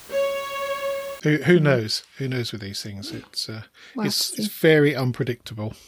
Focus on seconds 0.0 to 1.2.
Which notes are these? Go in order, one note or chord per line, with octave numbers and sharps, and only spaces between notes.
C#5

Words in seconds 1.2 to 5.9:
Who, who knows? Who knows with these things? It's uh, Well, it's, it's very unpredictable.